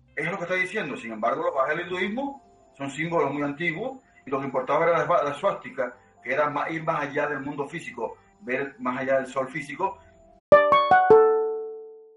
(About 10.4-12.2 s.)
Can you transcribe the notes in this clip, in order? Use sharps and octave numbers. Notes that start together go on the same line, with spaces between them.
D5
C#6
F#5
A4